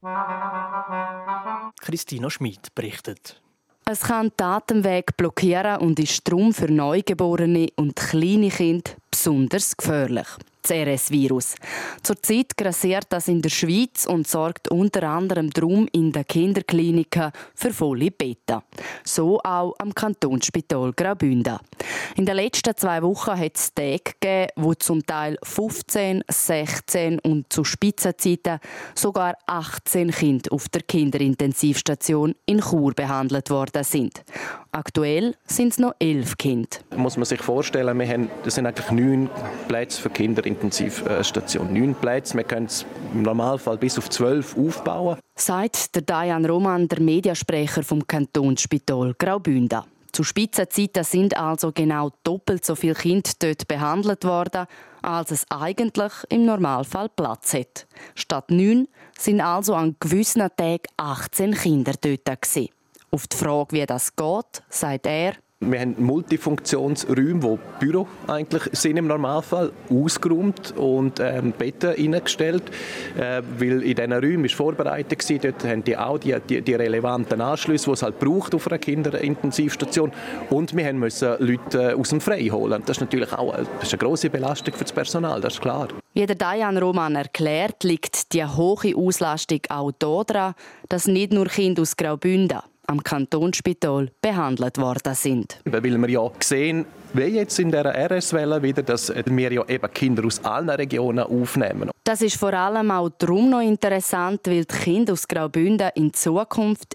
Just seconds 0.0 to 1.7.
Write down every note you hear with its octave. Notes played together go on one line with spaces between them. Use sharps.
F#3
G3
F#3
G3
F#3
G3
F#3
G3
A3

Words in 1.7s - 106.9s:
Christina Schmid berichtet. Es kann den Atemweg blockieren und ist darum für Neugeborene und kleine Kinder besonders gefährlich. CRS-Virus. Zurzeit grassiert das in der Schweiz und sorgt unter anderem darum in den Kinderkliniken für volle Betten. So auch am Kantonsspital Graubünden. In den letzten zwei Wochen hat es Tage gegeben, wo zum Teil 15, 16 und zu Spitzenzeiten sogar 18 Kinder auf der Kinderintensivstation in Chur behandelt worden sind. Aktuell sind es noch elf Kinder. Muss man sich vorstellen, wir haben, das sind eigentlich neun Plätze für Kinderintensivstation. Neun Plätze, wir können es im Normalfall bis auf zwölf aufbauen. Sagt der Diane Roman, der Mediasprecher vom Kantonsspital Graubünden. Zu Spitzenzeiten sind also genau doppelt so viele Kinder dort behandelt worden, als es eigentlich im Normalfall Platz hat. Statt neun sind also an gewissen Tagen 18 Kinder dort. Gewesen. Auf die Frage, wie das geht, sagt er, wir haben Multifunktionsräume, wo Büro eigentlich sind im Normalfall, ausgeräumt und ähm, Betten reingestellt, äh, weil in diesen Räumen ist vorbereitet gewesen, dort haben die auch die, die, die relevanten Anschlüsse, die es halt braucht auf einer Kinderintensivstation und wir haben müssen Leute äh, aus dem Frei holen. Das ist natürlich auch das ist eine grosse Belastung für das Personal, das ist klar. Wie der Diane Roman erklärt, liegt die hohe Auslastung auch daran, dass nicht nur Kinder aus Graubünden am Kantonsspital behandelt worden sind. Weil wir ja sehen, wie jetzt in der RS-Welle wieder, dass wir ja eben Kinder aus allen Regionen aufnehmen. Das ist vor allem auch darum noch interessant, weil die Kinder aus Graubünden in Zukunft